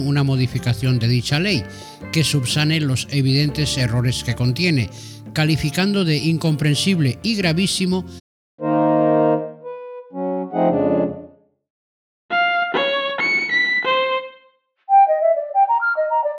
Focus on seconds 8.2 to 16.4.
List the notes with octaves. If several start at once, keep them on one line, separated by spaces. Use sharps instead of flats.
D#3 A#3 D#4 A#4 C5
B4
F#3 C#4
F3 A3 C4 D#4 G#4 F#5
F2 C#3 G#3 D4
F5
C#5
C#7
B6
C5
G5
D#5
E5
D5
G5
A#5
F6
D#5
A#5
D5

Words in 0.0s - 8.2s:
una modificación de dicha ley que subsane los evidentes errores que contiene, calificando de incomprensible y gravísimo